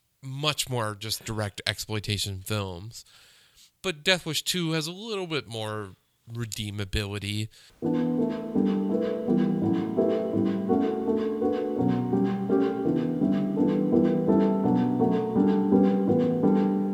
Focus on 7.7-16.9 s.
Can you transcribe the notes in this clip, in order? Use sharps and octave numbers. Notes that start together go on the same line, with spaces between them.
E3 B3 D4
A3 E4 A4
G3 D4 A4
A3 E4 B4
E3 G3 B3
A2 F#3 C#4
A3 E4 G4 B4
A2 G3 C#4
A3 C#4 F#4
A3 D4 A4
A3 D4 F#4 B4
B2 F#3 C#4
G3 C#4 G4
A3 C#4 G4
C#3 E3 B3 D4
D3 G3 C#4 E4
E3 G3 B3 D4 A4
E3 G3 B3 E4
G3 C#4 E4 A4
B2 F#3 B3 D4
F#3 A3 C#4 F#4 A4
G3 D4 A4
G3 C#4 G4 B4
A2 E3 B3 F#4 B4
G3 D4 A4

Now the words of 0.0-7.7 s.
much more just direct exploitation films. But Death Wish 2 has a little bit more redeemability.